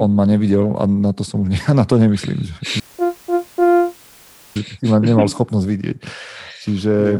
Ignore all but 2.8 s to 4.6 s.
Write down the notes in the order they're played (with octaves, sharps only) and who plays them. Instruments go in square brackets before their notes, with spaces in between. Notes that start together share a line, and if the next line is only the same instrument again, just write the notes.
[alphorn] F4
F4
F4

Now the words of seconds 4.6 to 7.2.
že ma nemal schopnosť vidieť. Čiže,